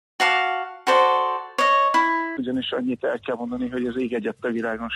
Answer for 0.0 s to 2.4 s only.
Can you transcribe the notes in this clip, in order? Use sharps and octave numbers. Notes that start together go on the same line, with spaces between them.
F#4 F5 A5 D6
F#4 A4 C5 D5
C#5 D#5
E4